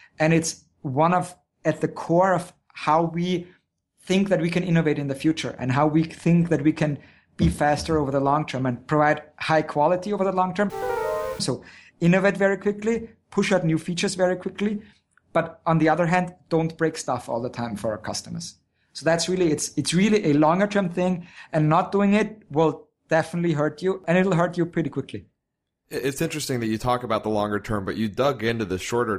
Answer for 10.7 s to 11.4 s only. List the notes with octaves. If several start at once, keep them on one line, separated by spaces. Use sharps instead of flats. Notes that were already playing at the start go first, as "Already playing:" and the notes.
Already playing: G4 A4
B4
A#4
A4 C5 D#5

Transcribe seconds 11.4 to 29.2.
So innovate very quickly, push out new features very quickly. But on the other hand, don't break stuff all the time for our customers. So that's really, it's, it's really a longer term thing and not doing it will definitely hurt you and it'll hurt you pretty quickly. It's interesting that you talk about the longer term, but you dug into the shorter